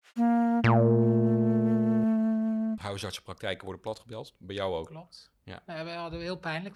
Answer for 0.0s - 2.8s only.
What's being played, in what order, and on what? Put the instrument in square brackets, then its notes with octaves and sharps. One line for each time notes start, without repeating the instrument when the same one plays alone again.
[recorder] A#3
[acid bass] A#2 [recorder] A3